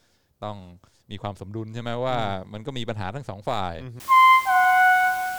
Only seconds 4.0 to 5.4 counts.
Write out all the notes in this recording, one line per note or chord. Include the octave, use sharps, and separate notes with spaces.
C6
F#5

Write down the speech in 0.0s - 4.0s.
ต้องมีความสมดุลใช่ไหมว่ามันก็มีปัญหาทั้งสองฝ่าย